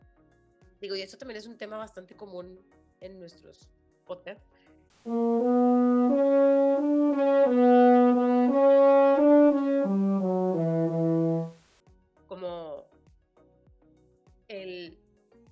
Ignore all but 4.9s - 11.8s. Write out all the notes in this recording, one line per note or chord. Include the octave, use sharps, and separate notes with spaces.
A#3
B3
C#4
D4
C#4
B3
B3
C#4
D4
C#4
G3
F#3
E3
E3